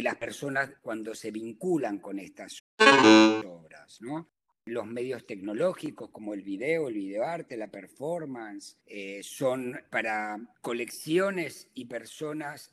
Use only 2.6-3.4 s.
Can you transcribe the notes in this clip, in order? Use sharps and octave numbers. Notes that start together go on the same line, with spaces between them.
A3
C#4
C#3
C3
A2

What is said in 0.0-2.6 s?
las personas cuando se vinculan con estas